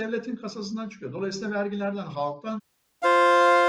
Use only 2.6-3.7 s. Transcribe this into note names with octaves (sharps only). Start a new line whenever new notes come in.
F4 C5 F5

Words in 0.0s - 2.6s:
devletin kasasından çıkıyor. Dolayısıyla vergilerden, halktan